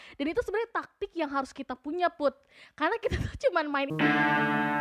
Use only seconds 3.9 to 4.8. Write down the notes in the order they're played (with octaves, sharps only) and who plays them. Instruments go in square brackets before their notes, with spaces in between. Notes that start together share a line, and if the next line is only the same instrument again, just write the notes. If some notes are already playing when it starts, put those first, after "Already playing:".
Already playing: [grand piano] D#3
[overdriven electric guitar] D3 [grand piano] A3
[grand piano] A3
A3
A3